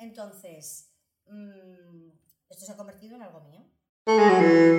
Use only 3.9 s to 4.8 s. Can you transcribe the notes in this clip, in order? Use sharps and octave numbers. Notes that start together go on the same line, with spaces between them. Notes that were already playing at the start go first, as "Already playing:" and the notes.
A3
G#3
F#3
E3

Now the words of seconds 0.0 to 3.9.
Entonces, mm, esto se ha convertido en algo mío.